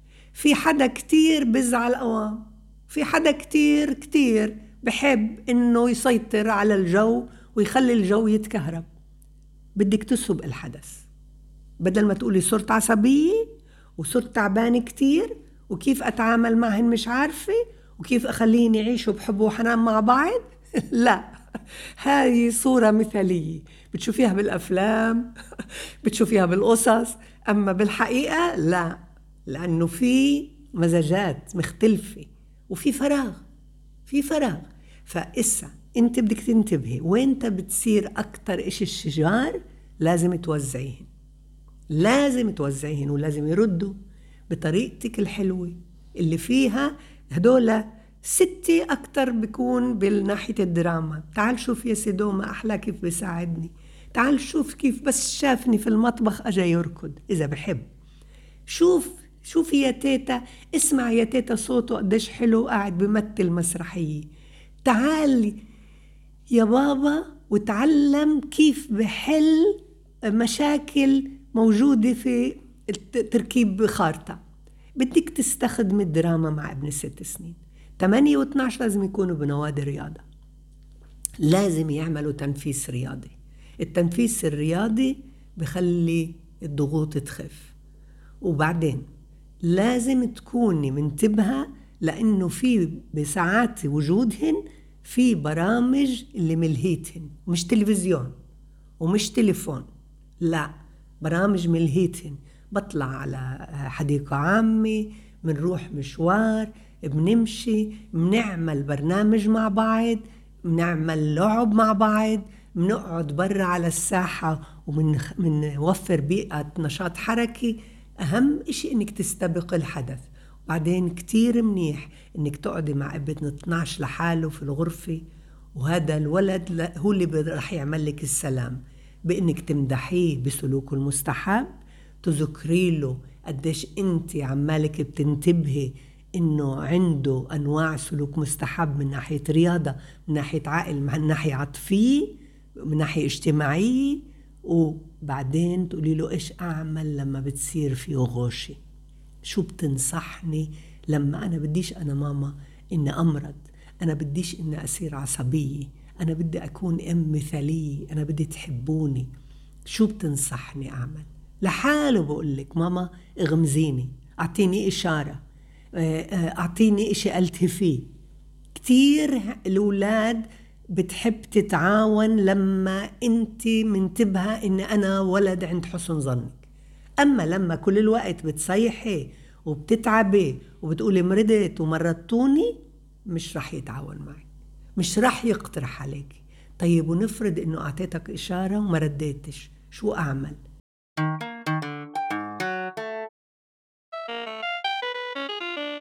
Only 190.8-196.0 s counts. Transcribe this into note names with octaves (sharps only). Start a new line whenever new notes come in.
D#3
A#3
D#3
D3
G5
G#2
F#3
A3
E5
A#3
A3
F5
G5
B4
B4
C#4
G#4
F4
D4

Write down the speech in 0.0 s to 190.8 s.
في حدا كتير بزعل أوام في حدا كتير كتير بحب إنه يسيطر على الجو ويخلي الجو يتكهرب. بدك تسب الحدث. بدل ما تقولي صرت عصبية وصرت تعبانة كتير وكيف أتعامل معهن مش عارفة وكيف أخليهم يعيشوا بحب وحنان مع بعض؟ لا هاي صورة مثالية. بتشوفيها بالأفلام بتشوفيها بالقصص أما بالحقيقة لا لأنه في مزاجات مختلفة وفي فراغ في فراغ. فإسا أنت بدك تنتبهي وين بتصير أكتر إشي الشجار لازم توزعيهن. لازم توزعيهن ولازم يردوا بطريقتك الحلوة اللي فيها هدول ستة أكتر بكون بالناحية الدراما. تعال شوف يا سيدو ما أحلى كيف بيساعدني. تعال شوف كيف بس شافني في المطبخ أجا يركض إذا بحب. شوف شوفي يا تيتا اسمع يا تيتا صوته قديش حلو قاعد بمثل مسرحية. تعال يا بابا وتعلم كيف بحل مشاكل موجودة في تركيب خارطة. بدك تستخدم الدراما مع ابن ست سنين. 8 و 12 لازم يكونوا بنوادي رياضة. لازم يعملوا تنفيس رياضي. التنفيس الرياضي بخلي الضغوط تخف. وبعدين لازم تكوني منتبهة لأنه في بساعات وجودهن في برامج اللي ملهيتهن. مش تلفزيون ومش تليفون. لا. برامج ملهيتهن بطلع على حديقة عامة منروح مشوار بنمشي بنعمل برنامج مع بعض بنعمل لعب مع بعض بنقعد برا على الساحة ومنوفر بيئة نشاط حركي. أهم إشي إنك تستبق الحدث. بعدين كتير منيح إنك تقعدي مع ابن 12 لحاله في الغرفة وهذا الولد هو اللي رح يعمل لك السلام. بإنك تمدحيه بسلوكه المستحب تذكري له قديش أنت عمالك بتنتبهي إنه عنده أنواع سلوك مستحب من ناحية رياضة من ناحية عقل من ناحية عاطفية من ناحية اجتماعية وبعدين تقولي له إيش أعمل لما بتصير في غوشي شو بتنصحني لما أنا بديش أنا ماما إني أمرض؟ أنا بديش إني أصير عصبية؟ أنا بدي أكون أم مثالية أنا بدي تحبوني. شو بتنصحني أعمل؟ لحاله بقول لك ماما اغمزيني أعطيني إشارة أعطيني إشي ألتفيه كتير الأولاد بتحب تتعاون لما أنت منتبهة إن أنا ولد عند حسن ظنك. أما لما كل الوقت بتصيحي وبتتعبي وبتقولي مرضت ومرضتوني مش رح يتعاون معك. مش رح يقترح عليك. طيب ونفرض إنه أعطيتك إشارة وما رديتش شو أعمل؟